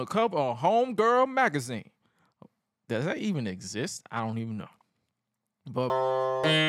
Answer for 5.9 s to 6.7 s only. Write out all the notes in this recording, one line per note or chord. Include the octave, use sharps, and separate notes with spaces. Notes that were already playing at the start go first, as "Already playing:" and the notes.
Already playing: C3
D#3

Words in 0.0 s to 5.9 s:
cover of Homegirl magazine. Does that even exist? I don't even know. But